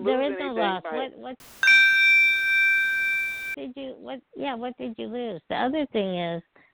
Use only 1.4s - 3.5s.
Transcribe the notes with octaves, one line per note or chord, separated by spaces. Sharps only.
G6 D7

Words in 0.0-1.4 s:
lose There is anything no loss. What what